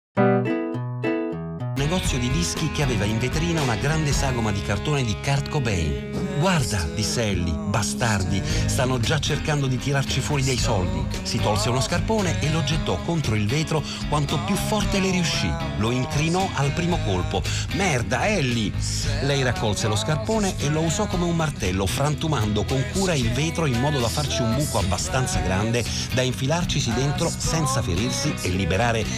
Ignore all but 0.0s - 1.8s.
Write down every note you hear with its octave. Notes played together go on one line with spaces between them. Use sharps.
B2 G3 B3
B3 E4 A4
B2
B3 E4 A4
E2
B2